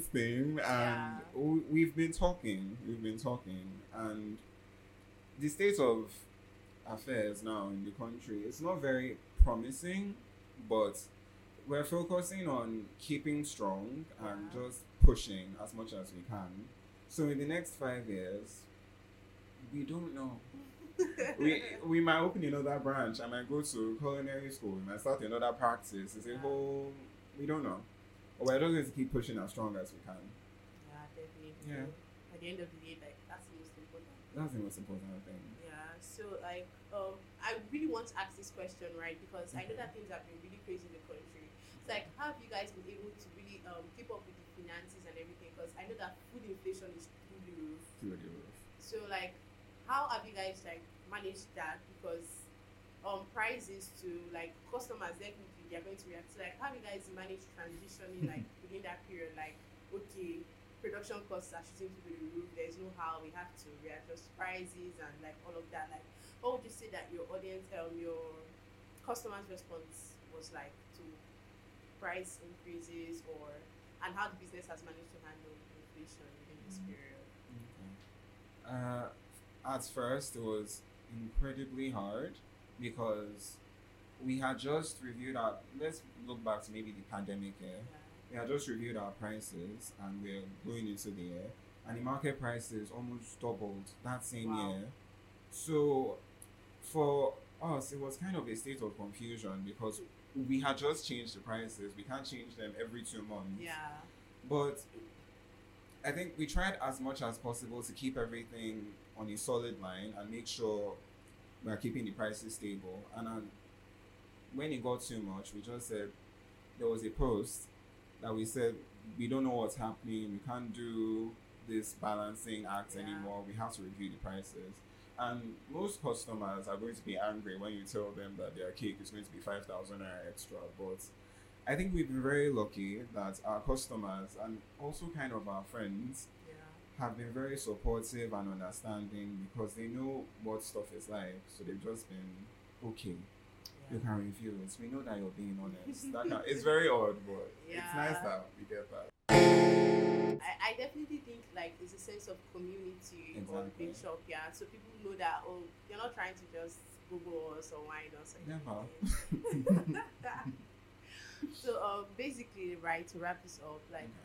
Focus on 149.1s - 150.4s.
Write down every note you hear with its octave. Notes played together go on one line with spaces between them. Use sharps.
A2 C#3 F3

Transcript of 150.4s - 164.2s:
I, I definitely think like it's a sense of community Exactly. big shop, yeah. So people know that oh, you're not trying to just Google us or wine us. or Never. so um, basically, right to wrap this up, like, Okay.